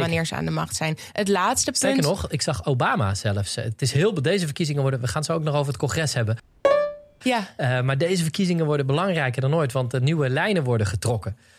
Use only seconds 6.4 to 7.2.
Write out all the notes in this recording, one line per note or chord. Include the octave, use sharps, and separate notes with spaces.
C#5
D5